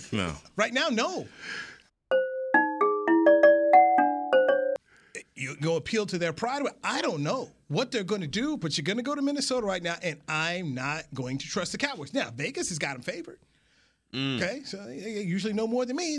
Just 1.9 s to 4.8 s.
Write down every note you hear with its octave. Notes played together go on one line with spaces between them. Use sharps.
C5
D#4
G#4
E4
D5
D5
F#5
D4
C5
C#5